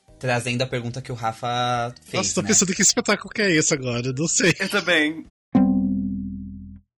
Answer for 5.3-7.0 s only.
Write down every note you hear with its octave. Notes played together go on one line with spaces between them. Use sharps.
E1 G3 B3 C4